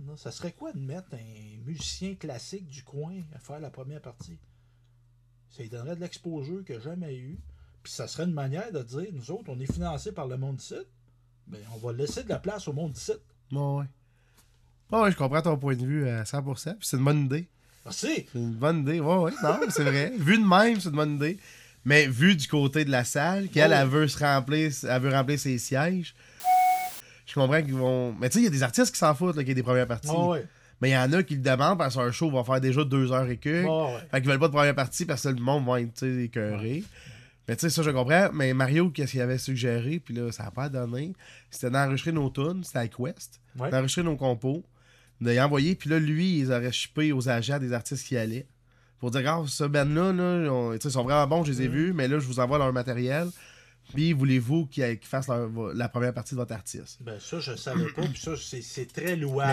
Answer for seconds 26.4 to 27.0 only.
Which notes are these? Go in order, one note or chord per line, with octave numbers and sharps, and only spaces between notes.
F#5